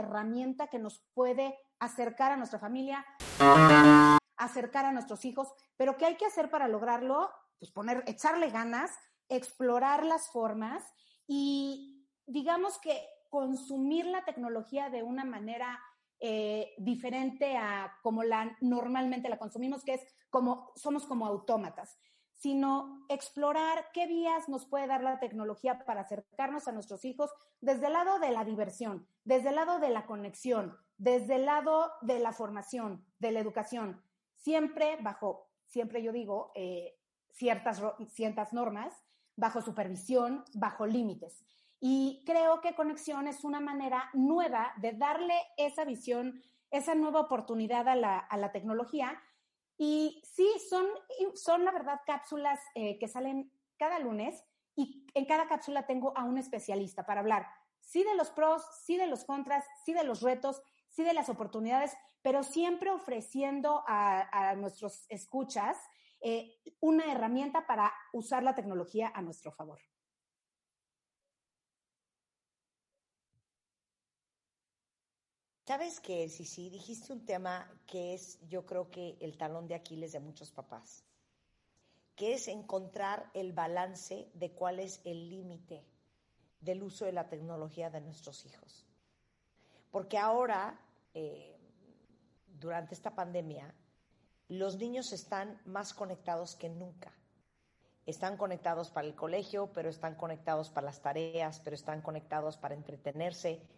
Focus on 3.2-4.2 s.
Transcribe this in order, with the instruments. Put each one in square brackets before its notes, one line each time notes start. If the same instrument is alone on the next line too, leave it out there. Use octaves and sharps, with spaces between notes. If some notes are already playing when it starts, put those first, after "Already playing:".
[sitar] C#3
D#3
D3
D3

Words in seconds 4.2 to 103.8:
acercar a nuestros hijos, pero ¿qué hay que hacer para lograrlo? Pues poner, echarle ganas, explorar las formas y digamos que consumir la tecnología de una manera eh, diferente a como la normalmente la consumimos, que es como somos como autómatas, sino explorar qué vías nos puede dar la tecnología para acercarnos a nuestros hijos desde el lado de la diversión, desde el lado de la conexión, desde el lado de la formación, de la educación, siempre bajo, siempre yo digo, eh, ciertas, ciertas normas, bajo supervisión, bajo límites. Y creo que conexión es una manera nueva de darle esa visión, esa nueva oportunidad a la, a la tecnología. Y sí, son, son la verdad cápsulas eh, que salen cada lunes y en cada cápsula tengo a un especialista para hablar, sí de los pros, sí de los contras, sí de los retos, sí de las oportunidades, pero siempre ofreciendo a, a nuestros escuchas eh, una herramienta para usar la tecnología a nuestro favor. ¿Sabes qué, sí Dijiste un tema que es, yo creo que el talón de Aquiles de muchos papás. que es encontrar el balance de cuál es el límite del uso de la tecnología de nuestros hijos. Porque ahora, eh, durante esta pandemia, los niños están más conectados que nunca. Están conectados para el colegio, pero están conectados para las tareas, pero están conectados para entretenerse.